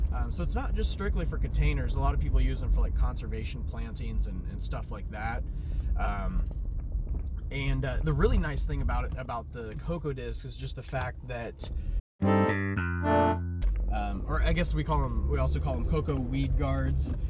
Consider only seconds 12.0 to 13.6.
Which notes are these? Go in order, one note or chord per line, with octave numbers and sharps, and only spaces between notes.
G2 G3 C4 D#4 A4
G2
F2
A#2 A3 D4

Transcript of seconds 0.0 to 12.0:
um, so it's not just strictly for containers a lot of people use them for like conservation plantings and, and stuff like that um, and uh, the really nice thing about it about the cocoa disc is just the fact that